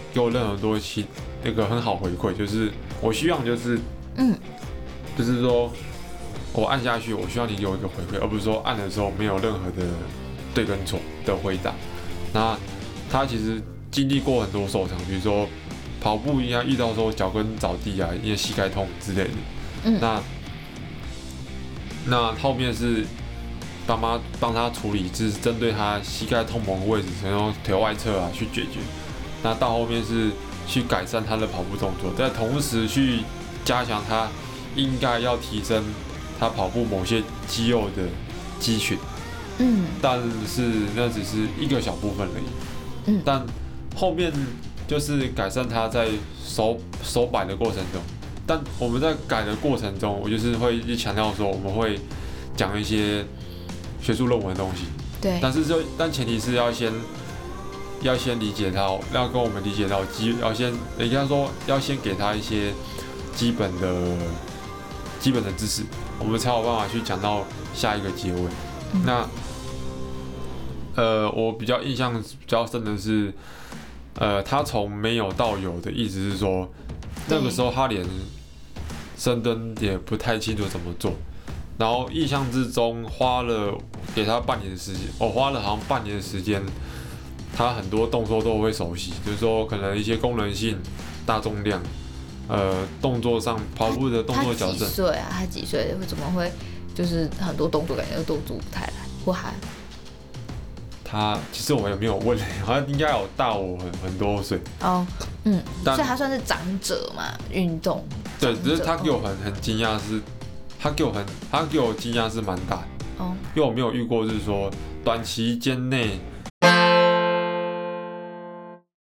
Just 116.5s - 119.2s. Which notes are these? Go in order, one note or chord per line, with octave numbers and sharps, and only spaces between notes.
F3 A3 C5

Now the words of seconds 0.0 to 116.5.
给我任何多其那个很好回馈，就是我希望就是嗯，就是说。我按下去，我需要你给我一个回馈，而不是说按的时候没有任何的对跟错的回答。那他其实经历过很多受伤，比如说跑步应该遇到说脚跟着地啊，因为膝盖痛之类的。嗯。那那后面是爸妈帮他处理，就是针对他膝盖痛某个位置，然后腿外侧啊去解决。那到后面是去改善他的跑步动作，在同时去加强他应该要提升。他跑步某些肌肉的肌群，嗯，但是那只是一个小部分而已，嗯，但后面就是改善他在手手摆的过程中，但我们在改的过程中，我就是会一强调说，我们会讲一些学术论文的东西，对，但是就但前提是要先要先理解他，要跟我们理解到基，要先人家说要先给他一些基本的基本的知识。我们才有办法去讲到下一个结尾。那，呃，我比较印象比较深的是，呃，他从没有到有的意思是说，那个时候他连深蹲也不太清楚怎么做。然后印象之中花了给他半年的时间，我花了好像半年的时间，他很多动作都会熟悉，就是说可能一些功能性、大重量。呃，动作上跑步的动作矫正。几岁啊？他几岁？会怎么会？就是很多动作感觉都做不太来，或还？他其实我也没有问，好像应该有大我很很多岁。哦，嗯，所以他算是长者嘛？运动。对，只是他给我很很惊讶，是，他给我很，他给我惊讶是蛮大。哦。因为我没有遇过，就是说短期间内